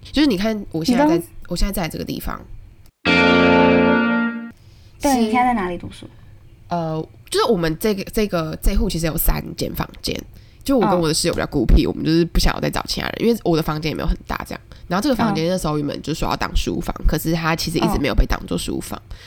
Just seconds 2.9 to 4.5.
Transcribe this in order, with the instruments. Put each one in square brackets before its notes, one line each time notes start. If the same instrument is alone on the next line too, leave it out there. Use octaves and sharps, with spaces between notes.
[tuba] F2 [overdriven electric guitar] A#3 [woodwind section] D4